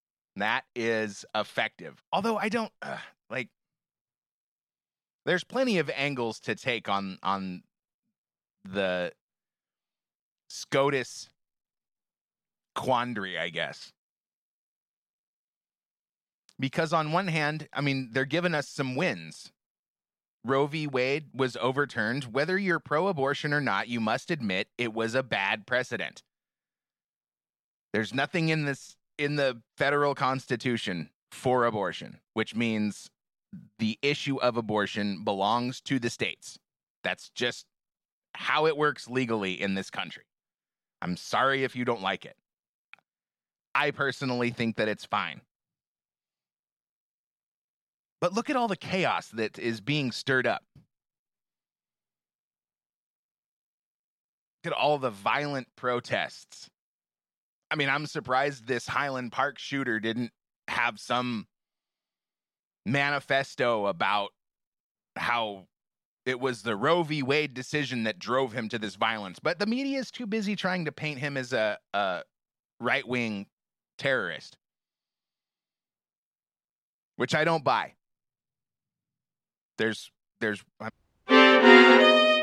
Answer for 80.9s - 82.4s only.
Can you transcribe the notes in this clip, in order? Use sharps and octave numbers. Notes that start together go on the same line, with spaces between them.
C4 G4 A4 C5 D5
B3 C4 F#4 G#4 F5 A#5
D#5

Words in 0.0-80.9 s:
That is effective. Although I don't uh, like. There's plenty of angles to take on on the SCOTUS quandary, I guess. Because on one hand, I mean, they're giving us some wins Roe v. Wade was overturned, whether you're pro abortion or not, you must admit it was a bad precedent. There's nothing in this in the federal constitution for abortion, which means the issue of abortion belongs to the states. That's just how it works legally in this country. I'm sorry if you don't like it. I personally think that it's fine. But look at all the chaos that is being stirred up. Look at all the violent protests. I mean, I'm surprised this Highland Park shooter didn't have some manifesto about how it was the Roe v. Wade decision that drove him to this violence. But the media is too busy trying to paint him as a, a right wing terrorist, which I don't buy. There's there's I